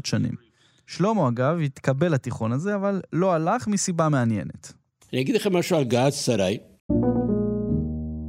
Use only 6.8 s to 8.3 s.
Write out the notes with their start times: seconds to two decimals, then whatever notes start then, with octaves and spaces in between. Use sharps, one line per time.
6.89 A#1 D4
6.93 A#2
7.03 B3
7.15 B3
7.28 G#3
7.68 D#2 D#3